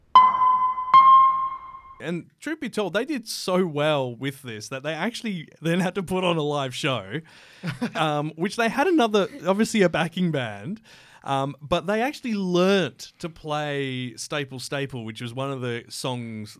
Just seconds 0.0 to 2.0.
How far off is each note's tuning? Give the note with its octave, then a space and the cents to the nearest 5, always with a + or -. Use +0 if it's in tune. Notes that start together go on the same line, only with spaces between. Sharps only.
C6 -45
C6 +25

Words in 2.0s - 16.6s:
And truth be told, they did so well with this that they actually then had to put on a live show, um, which they had another, obviously a backing band. Um, but they actually learnt to play Staple Staple, which was one of the songs